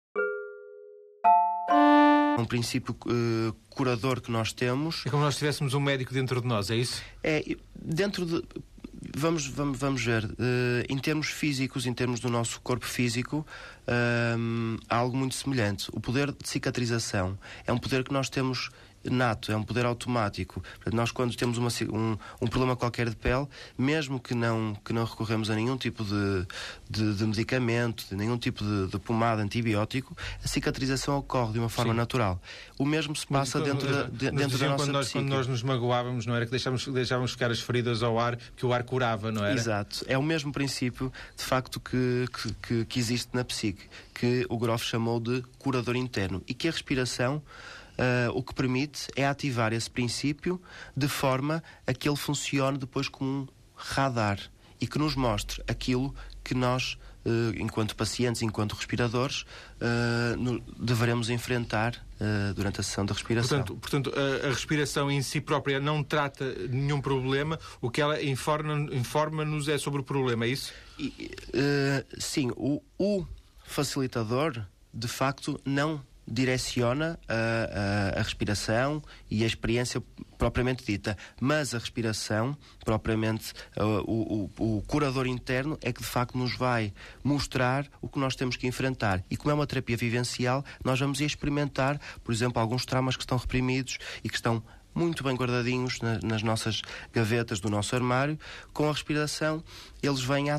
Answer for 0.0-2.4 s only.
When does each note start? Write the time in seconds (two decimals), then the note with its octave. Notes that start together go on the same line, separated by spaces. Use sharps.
0.16 G#4 B4
1.24 F5 A5 E6
1.68 D4 C#5 F5 C6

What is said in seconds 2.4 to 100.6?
um princípio uh, curador que nós temos. É como nós tivéssemos um médico dentro de nós, é isso? É, dentro de. Vamos, vamos, vamos ver. Uh, em termos físicos, em termos do nosso corpo físico, uh, há algo muito semelhante. O poder de cicatrização é um poder que nós temos nato, é um poder automático. Portanto, nós quando temos uma, um, um, problema qualquer de pele, mesmo que não, que não recorremos a nenhum tipo de, de, de medicamento, de nenhum tipo de, de, pomada antibiótico, a cicatrização ocorre de uma forma Sim. natural. O mesmo se passa Mas, dentro, da, de, dentro da nossa quando nós, quando nós nos magoávamos, não era que deixávamos, deixávamos ficar as feridas ao ar, que o ar curava, não era? Exato. É o mesmo princípio, de facto, que, que, que existe na psique, que o Groff chamou de curador interno e que a respiração uh, o que permite é ativar esse princípio de forma a que ele funcione depois como um radar e que nos mostre aquilo que nós, uh, enquanto pacientes, enquanto respiradores, uh, no, deveremos enfrentar uh, durante a sessão de respiração. Portanto, portanto a, a, respiração em si própria não trata nenhum problema, o que ela informa-nos informa é sobre o problema, é isso? E, sim, o, o facilitador, de facto, não direciona a, a, a, respiração e a experiência propriamente dita, mas a respiração, propriamente uh, o, o, o, curador interno, é que de facto nos vai mostrar o que nós temos que enfrentar. E como é uma terapia vivencial, nós vamos experimentar, por exemplo, alguns traumas que estão reprimidos e que estão muito bem guardadinhos na, nas nossas gavetas do nosso armário, com a respiração, eles vêm à